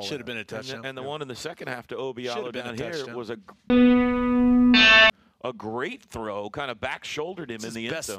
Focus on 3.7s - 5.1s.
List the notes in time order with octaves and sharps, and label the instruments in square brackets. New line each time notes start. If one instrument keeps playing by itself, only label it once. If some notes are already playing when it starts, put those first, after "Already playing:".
Already playing: [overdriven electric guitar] B3
A3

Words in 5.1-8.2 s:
a great throw, kind of back shouldered him It's in his the end best zone.